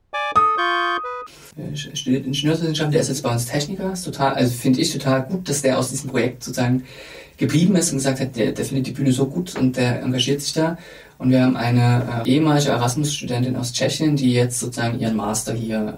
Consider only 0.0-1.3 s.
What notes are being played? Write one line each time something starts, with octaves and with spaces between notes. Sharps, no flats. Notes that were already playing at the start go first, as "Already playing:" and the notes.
D5 G#5 D6
A4 D#6
F4 C#6 G6
B4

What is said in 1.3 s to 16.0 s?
äh, studiert Ingenieurswissenschaft, der ist jetzt bei uns Techniker, ist total, also finde ich total gut, dass der aus diesem Projekt sozusagen geblieben ist und gesagt hat, der, der findet die Bühne so gut und der engagiert sich da. Und wir haben eine äh, ehemalige Erasmus-Studentin aus Tschechien, die jetzt sozusagen ihren Master hier